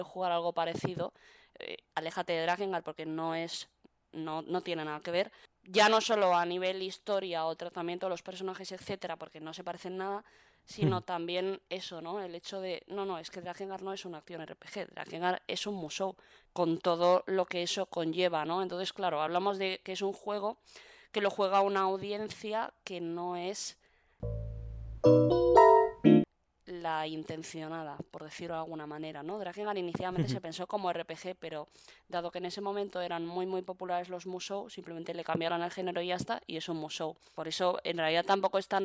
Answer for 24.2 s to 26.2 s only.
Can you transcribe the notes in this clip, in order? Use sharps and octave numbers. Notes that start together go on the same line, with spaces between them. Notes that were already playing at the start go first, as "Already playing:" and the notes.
A1
B2 D#4 B4 D5
A#1 F4 B4
G4 A4 E5 F5 A#5 B5
D#3 A3 C4 D4 D#4 F4